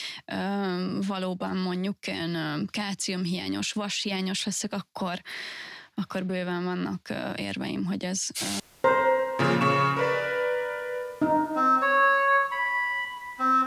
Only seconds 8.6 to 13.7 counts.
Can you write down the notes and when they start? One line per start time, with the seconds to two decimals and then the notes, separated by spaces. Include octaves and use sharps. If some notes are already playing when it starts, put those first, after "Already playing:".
8.84 C5 A#5
9.39 A#2 C#3 F3
9.61 C#3 C#6 E7
9.97 A#4 B4 D5
11.22 D#4
11.56 C4
11.82 C#5
12.52 B5
13.39 C4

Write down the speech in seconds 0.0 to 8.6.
ö, valóban mondjuk én kálciumhiányos, vashiányos leszek, akkor akkor bőven vannak érveim, hogy ez